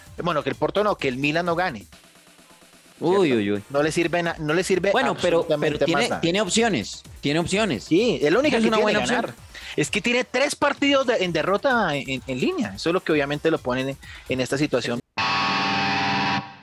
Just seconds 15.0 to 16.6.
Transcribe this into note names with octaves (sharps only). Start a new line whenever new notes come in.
G2 C#3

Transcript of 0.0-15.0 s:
bueno, que el Porto no, que el Milan no gane. Uy, uy, uy. No le sirve, no le sirve. Bueno, pero, pero tiene, tiene opciones. Tiene opciones. Sí, el único es una buena opción es que tiene tres partidos en derrota en, línea. Eso es lo que obviamente lo ponen en, esta situación